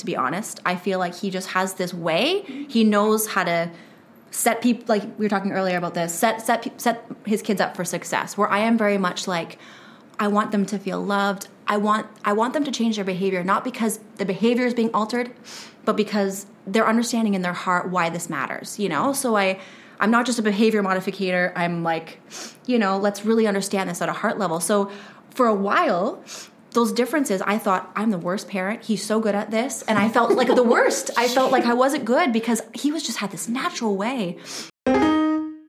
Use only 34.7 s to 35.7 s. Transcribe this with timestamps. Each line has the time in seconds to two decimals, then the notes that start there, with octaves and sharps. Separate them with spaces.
34.86 C4
34.94 G#4
35.02 D#4